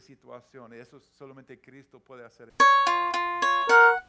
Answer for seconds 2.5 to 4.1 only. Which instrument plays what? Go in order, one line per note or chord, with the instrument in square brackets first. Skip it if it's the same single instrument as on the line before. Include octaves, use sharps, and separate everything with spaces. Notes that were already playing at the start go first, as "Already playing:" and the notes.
[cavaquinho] C#5
F4
F4
C#5
[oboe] A#4 [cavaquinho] F#5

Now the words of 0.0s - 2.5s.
situación. Eso solamente Cristo puede hacer